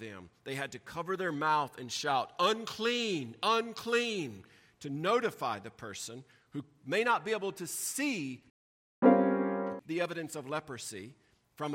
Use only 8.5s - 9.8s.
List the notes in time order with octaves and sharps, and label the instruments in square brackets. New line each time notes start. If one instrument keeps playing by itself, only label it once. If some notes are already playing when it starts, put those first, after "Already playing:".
[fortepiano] G3 C4 C#4 F4 A#4 F5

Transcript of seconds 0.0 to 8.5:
them, they had to cover their mouth and shout, Unclean, unclean, to notify the person who may not be able to see